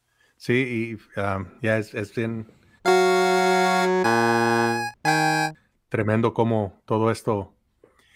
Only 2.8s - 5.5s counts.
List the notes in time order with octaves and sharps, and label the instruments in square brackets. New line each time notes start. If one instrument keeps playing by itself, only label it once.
[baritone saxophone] F#3 [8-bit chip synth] F#4 F5
[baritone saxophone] A#2 [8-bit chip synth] G#5
[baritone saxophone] D#3 [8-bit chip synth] G5 G#5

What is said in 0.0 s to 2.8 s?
Sí, y um, ya es, bien